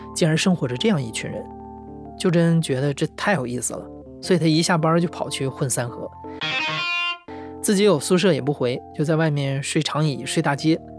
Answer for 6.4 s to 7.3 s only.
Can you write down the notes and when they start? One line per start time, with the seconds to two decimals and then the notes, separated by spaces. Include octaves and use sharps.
6.43 D#3
6.51 C4
6.60 D#4
6.69 D#3
6.77 F4